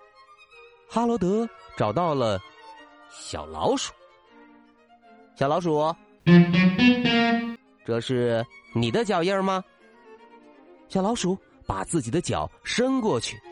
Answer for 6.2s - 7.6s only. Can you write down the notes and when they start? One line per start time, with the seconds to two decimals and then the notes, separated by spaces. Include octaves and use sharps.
6.28 F3
6.54 F#3
6.79 B3
7.05 A#3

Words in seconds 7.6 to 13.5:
这是你的脚印吗？小老鼠把自己的脚伸过去，